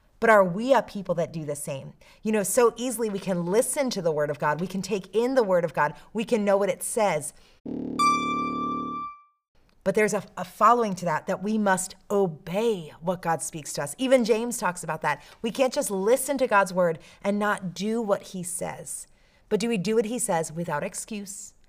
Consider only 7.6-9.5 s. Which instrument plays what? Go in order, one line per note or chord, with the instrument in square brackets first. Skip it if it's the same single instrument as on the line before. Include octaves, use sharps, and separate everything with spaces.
[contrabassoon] D1
[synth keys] D6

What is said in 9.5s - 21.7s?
But there's a, a, following to that, that we must obey what God speaks to us. Even James talks about that. We can't just listen to God's word and not do what he says. But do we do what he says without excuse,